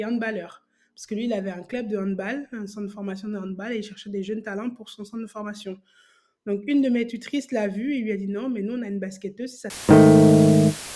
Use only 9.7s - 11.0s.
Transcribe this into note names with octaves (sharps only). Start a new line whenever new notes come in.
G#2 D#3 A3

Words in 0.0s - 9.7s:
handballeurs. Parce que lui, il avait un club de handball, un centre de formation de handball, et il cherchait des jeunes talents pour son centre de formation. Donc, une de mes tutrices l'a vu et lui a dit non, mais nous, on a une basketteuse, si ça